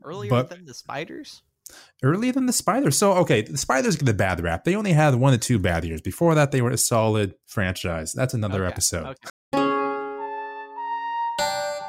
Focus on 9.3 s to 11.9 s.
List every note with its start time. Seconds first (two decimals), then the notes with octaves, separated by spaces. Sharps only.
9.53 C#4 G#4
10.19 A5
10.77 A#5
11.39 D4 G5